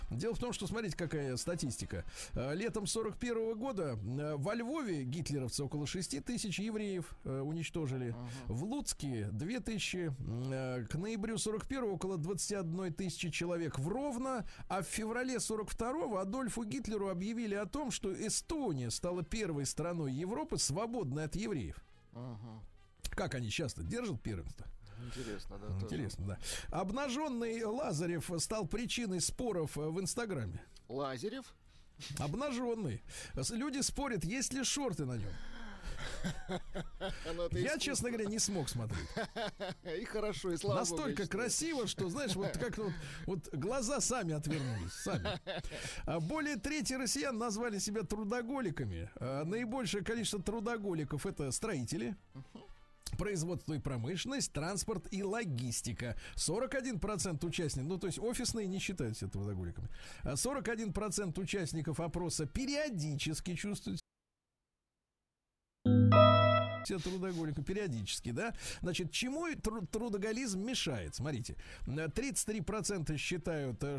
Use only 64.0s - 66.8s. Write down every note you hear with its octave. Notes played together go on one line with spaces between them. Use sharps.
G#2 B3
D#5 E5 B5 D#6